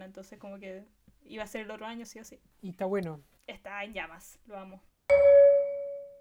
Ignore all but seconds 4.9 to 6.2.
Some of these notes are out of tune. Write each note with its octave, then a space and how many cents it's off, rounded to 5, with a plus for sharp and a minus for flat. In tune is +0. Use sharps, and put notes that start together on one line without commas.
C#5 +30